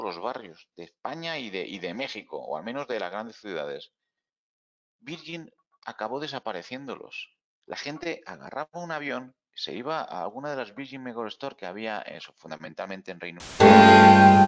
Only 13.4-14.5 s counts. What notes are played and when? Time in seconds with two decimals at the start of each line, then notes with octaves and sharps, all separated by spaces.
13.60 G2 G#3 A3 C#4 F4 G5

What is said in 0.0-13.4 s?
los barrios de España y de, y de México, o al menos de las grandes ciudades. Virgin acabó desapareciéndolos. La gente agarraba un avión, se iba a alguna de las Virgin Megastore que había eso, fundamentalmente en Reino